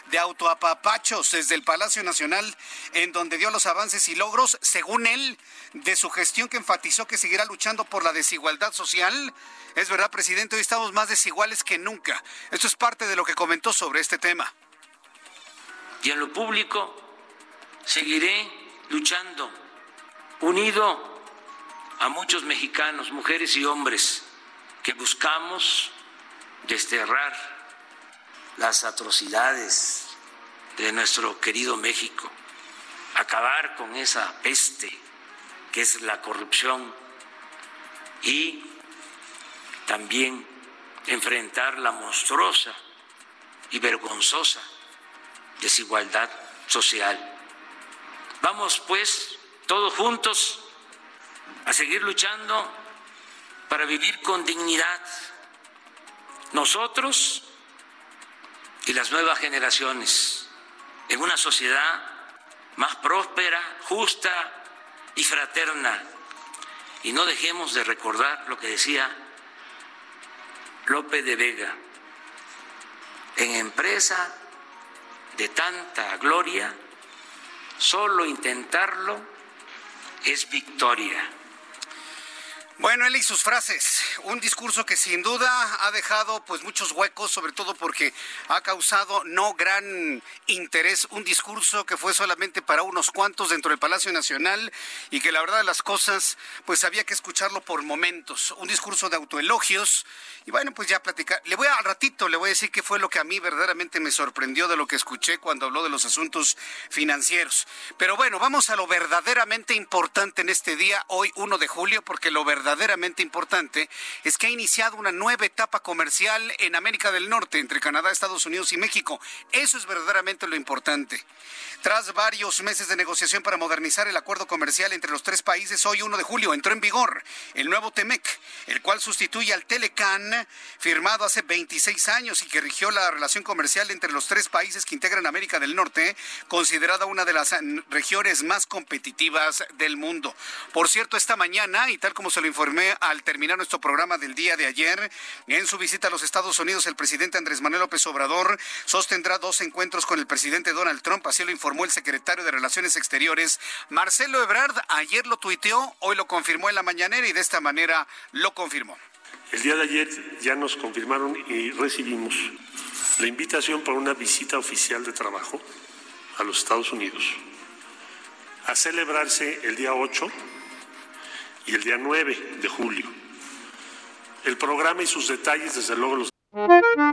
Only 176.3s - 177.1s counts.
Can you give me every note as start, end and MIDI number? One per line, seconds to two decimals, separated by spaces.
176.55 176.66 56
176.68 176.79 65
176.82 176.93 70
176.97 177.10 62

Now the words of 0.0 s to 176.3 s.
de autoapapachos desde el Palacio Nacional, en donde dio los avances y logros, según él, de su gestión que enfatizó que seguirá luchando por la desigualdad social. Es verdad, presidente, hoy estamos más desiguales que nunca. Esto es parte de lo que comentó sobre este tema. Y en lo público seguiré luchando, unido a muchos mexicanos, mujeres y hombres que buscamos desterrar las atrocidades de nuestro querido México, acabar con esa peste que es la corrupción y también enfrentar la monstruosa y vergonzosa desigualdad social. Vamos pues todos juntos a seguir luchando para vivir con dignidad. Nosotros y las nuevas generaciones en una sociedad más próspera, justa y fraterna. Y no dejemos de recordar lo que decía López de Vega, en empresa de tanta gloria, solo intentarlo es victoria. Bueno, él y sus frases, un discurso que sin duda ha dejado pues muchos huecos, sobre todo porque ha causado no gran interés, un discurso que fue solamente para unos cuantos dentro del Palacio Nacional y que la verdad de las cosas pues había que escucharlo por momentos, un discurso de autoelogios y bueno, pues ya platicar, le voy a, al ratito le voy a decir qué fue lo que a mí verdaderamente me sorprendió de lo que escuché cuando habló de los asuntos financieros. Pero bueno, vamos a lo verdaderamente importante en este día, hoy 1 de julio, porque lo verdaderamente importante es que ha iniciado una nueva etapa comercial en América del Norte, entre Canadá, Estados Unidos y México. Eso es verdaderamente lo importante. Tras varios meses de negociación para modernizar el acuerdo comercial entre los tres países, hoy 1 de julio entró en vigor el nuevo TEMEC, el cual sustituye al Telecan firmado hace 26 años y que rigió la relación comercial entre los tres países que integran América del Norte, considerada una de las regiones más competitivas del mundo. Por cierto, esta mañana, y tal como se lo informé al terminar nuestro programa del día de ayer, en su visita a los Estados Unidos, el presidente Andrés Manuel López Obrador sostendrá dos encuentros con el presidente Donald Trump, así lo informó el secretario de Relaciones Exteriores, Marcelo Ebrard. Ayer lo tuiteó, hoy lo confirmó en la mañanera y de esta manera lo confirmó. El día de ayer ya nos confirmaron y recibimos la invitación para una visita oficial de trabajo a los Estados Unidos a celebrarse el día 8 y el día 9 de julio. El programa y sus detalles, desde luego, los